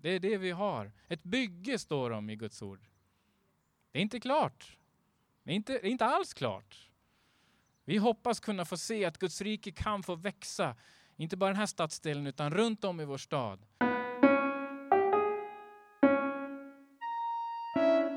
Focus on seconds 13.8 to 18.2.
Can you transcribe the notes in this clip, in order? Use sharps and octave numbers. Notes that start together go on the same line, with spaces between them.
B3
C#4
G4
G#4
C#4
A#5
C#4 D4 E4 E5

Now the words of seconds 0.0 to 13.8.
Det är det vi har. Ett bygge står om i Guds ord. Det är inte klart. Det är inte, det är inte alls klart. Vi hoppas kunna få se att Guds rike kan få växa, inte bara den här stadsdelen, utan runt om i vår stad.